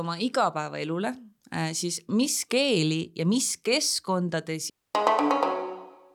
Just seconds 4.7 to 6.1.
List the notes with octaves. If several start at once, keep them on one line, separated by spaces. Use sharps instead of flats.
G#3
A3
D3
C#4
F#3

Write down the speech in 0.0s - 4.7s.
oma igapäevaelule, siis mis keeli ja mis keskkondades